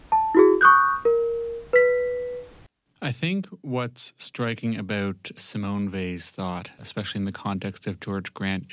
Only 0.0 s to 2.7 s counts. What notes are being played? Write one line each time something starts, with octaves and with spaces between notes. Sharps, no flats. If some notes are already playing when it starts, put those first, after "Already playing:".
A5
E4 F#4 G#4
C#6 D#6 F#6 G6
A#4
B4 B6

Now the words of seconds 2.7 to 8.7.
I think what's striking about Simone Weil's thought, especially in the context of George Grant,